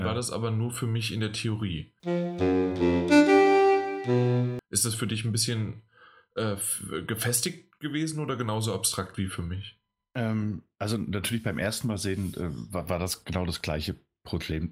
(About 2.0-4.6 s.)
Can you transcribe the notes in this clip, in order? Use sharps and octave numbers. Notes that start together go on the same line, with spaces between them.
F3
F#2
F2
D4
G4
B2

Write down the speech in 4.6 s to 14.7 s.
Ist das für dich ein bisschen äh, gefestigt gewesen oder genauso abstrakt wie für mich? Ähm, also natürlich beim ersten Mal sehen äh, war, war, das genau das gleiche Problem,